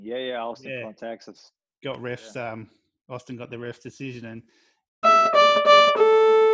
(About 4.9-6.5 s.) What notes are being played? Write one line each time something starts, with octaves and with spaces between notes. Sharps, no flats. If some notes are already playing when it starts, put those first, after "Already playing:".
E5
D5
D5
A4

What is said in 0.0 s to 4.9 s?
yeah, yeah, Austin yeah. from Texas. Got refs. Yeah. Um, Austin got the refs decision, and